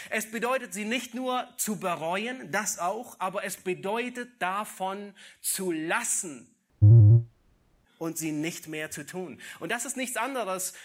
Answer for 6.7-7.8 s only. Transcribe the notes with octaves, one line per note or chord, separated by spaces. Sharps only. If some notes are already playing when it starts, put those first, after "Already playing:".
G#2
A#2
G#2
A#2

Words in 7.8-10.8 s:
und sie nicht mehr zu tun. Und das ist nichts anderes.